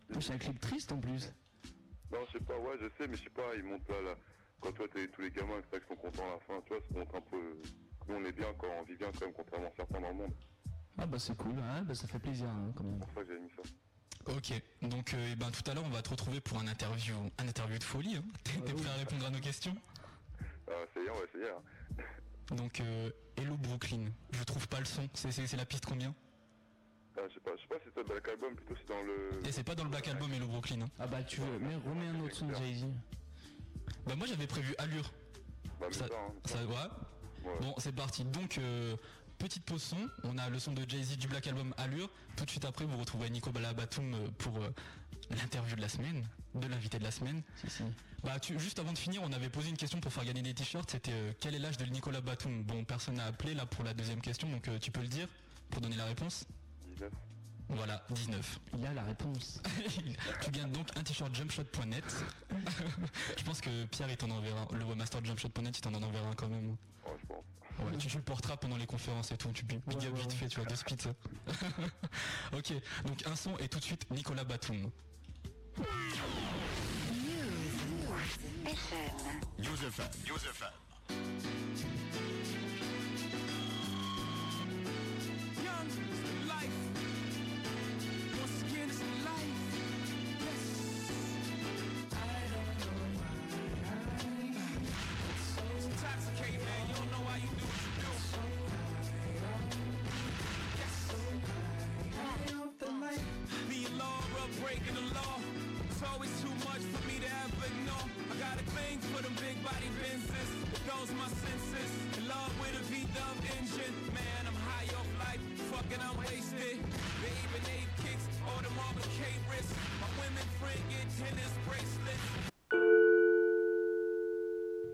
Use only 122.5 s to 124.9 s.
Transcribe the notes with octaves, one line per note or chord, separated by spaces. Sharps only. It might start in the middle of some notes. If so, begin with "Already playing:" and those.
F4 A4 F#6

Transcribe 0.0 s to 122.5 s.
C'est un clip triste en plus. Non, je sais pas, ouais, je sais, mais je sais pas, ils montent là, là. Quand toi, t'es tous les gamins, c'est qui sont contents à la fin, tu vois, ça montre un peu. Euh, Nous, on est bien quand on vit bien, quand même, contrairement à certains dans le monde. Ah bah c'est cool, hein, bah, ça fait plaisir hein, quand même. C'est pour ça que j'ai mis ça. Ok, donc euh, eh ben, tout à l'heure on va te retrouver pour un interview, un interview de folie. Hein. T'es t'es prêt à répondre à nos questions? Ah, c'est hier, ouais, c'est hier. Donc euh, Hello Brooklyn, je trouve pas le son, c'est- c'est c'est la piste combien? Ah, je sais pas, je sais pas si c'est dans le Black Album, plutôt c'est dans le. Et c'est pas dans le Black Album Hello Brooklyn. hein. Ah bah tu veux, mais remets un autre son Jay-Z. Bah moi j'avais prévu Allure. Bah, ça, mais ça, hein. ça- ouais. Bon c'est parti, donc euh, petite pause son, on a le son de Jay-Z du Black Album Allure. Tout de suite après vous retrouverez Nico Balabatoum euh, pour euh, l'interview de la semaine, de l'invité de la semaine. Bah tu, juste avant de finir, on avait posé une question pour faire gagner des t-shirts, c'était euh, quel est l'âge de Nicolas Batum Bon personne n'a appelé là pour la deuxième question, donc euh, tu peux le dire pour donner la réponse. 19. Voilà, 19. Il a la réponse. tu gagnes donc un t-shirt jumpshot.net. je pense que Pierre il t'en enverra, le webmaster de jumpshot.net il t'en en enverra un quand même. Ouais, je pense. Ouais, tu, tu le porteras pendant les conférences et tout, tu big up vite fait, tu vois, deux speeds. ok, donc un son et tout de suite Nicolas Batum. News FM. News FM. Young always too much for me to ever ignore. I got a thing for them big body Benzes. Those my senses. In love with a V-dub engine. Man, I'm high off life. Fucking, I'm wasted. Babe and eight kicks. All the Marvin K wrists. My women friend get tennis bracelets.